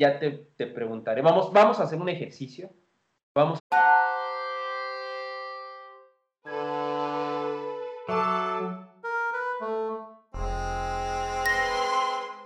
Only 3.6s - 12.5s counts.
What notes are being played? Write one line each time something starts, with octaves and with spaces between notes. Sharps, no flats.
G4 C5 F#5 A5 A#5 F#6
D3 A4 B4 G#6
F#3 A4 E5 A5 D6 E6
A#4
B4
A3
F1 G#3 C4
B4 C6 A#6